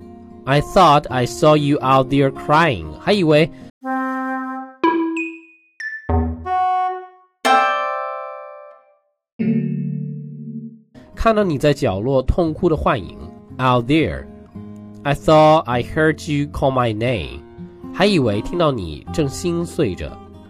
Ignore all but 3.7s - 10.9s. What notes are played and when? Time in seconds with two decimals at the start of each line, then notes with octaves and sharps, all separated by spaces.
3.83 C4
4.84 E4
5.17 D#7
5.80 A6
6.09 E2
6.46 F#4
7.45 C5 D5 E5 G5
9.39 D3 F#3 A3 A#3